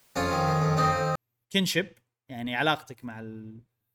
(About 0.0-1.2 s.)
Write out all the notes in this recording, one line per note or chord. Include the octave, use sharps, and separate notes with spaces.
F2 C#4 F4
D#3
D#3
F2
F2 C4 D#4